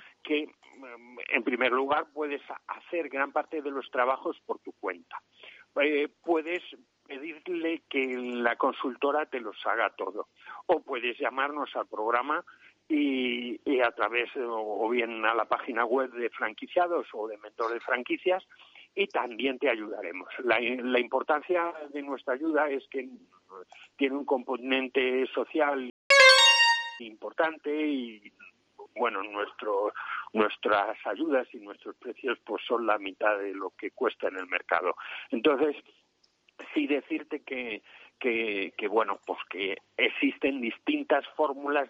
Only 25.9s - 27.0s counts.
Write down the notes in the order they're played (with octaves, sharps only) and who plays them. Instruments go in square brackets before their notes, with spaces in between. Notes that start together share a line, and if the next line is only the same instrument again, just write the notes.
[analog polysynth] C#5
C5
C#6
A#5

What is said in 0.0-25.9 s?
Que en primer lugar, puedes hacer gran parte de los trabajos por tu cuenta. Eh, puedes pedirle que la consultora te los haga todo. O puedes llamarnos al programa y, a través, o bien a la página web de franquiciados o de mentor de franquicias, y también te ayudaremos. La, la, importancia de nuestra ayuda es que tiene un componente social